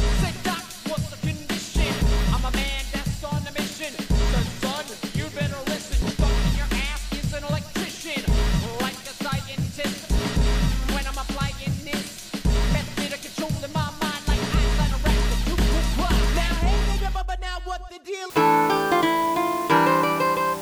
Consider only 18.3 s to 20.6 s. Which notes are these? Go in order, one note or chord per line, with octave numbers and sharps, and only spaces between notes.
E3 A3 D4 A4
G4
F4
E4
F4
E3 G3 D4 A#4
C5
D5
C5
C5